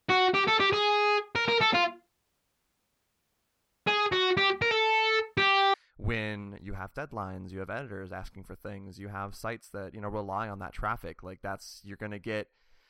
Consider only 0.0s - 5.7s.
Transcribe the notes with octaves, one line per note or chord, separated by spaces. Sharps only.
F#4
G4
A4
G4
G#4
A#4
A#4
A4
F4
G#4
F#4
G4
A#4
A4
G4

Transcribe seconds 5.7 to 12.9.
when you have deadlines, you have editors asking for things, you have sites that, you know, rely on that traffic. Like that's you're going to get